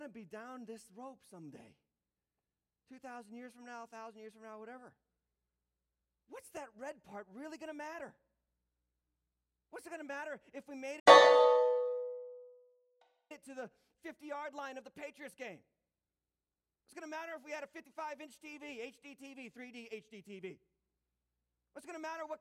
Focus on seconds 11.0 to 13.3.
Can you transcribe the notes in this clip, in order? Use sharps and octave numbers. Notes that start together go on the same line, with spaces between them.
B4 C#5 D#5 A5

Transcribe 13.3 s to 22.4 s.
it to the 50 yard line of the Patriots game? What's going to matter if we had a 55 inch TV, HD TV, 3D HD TV? What's going to matter what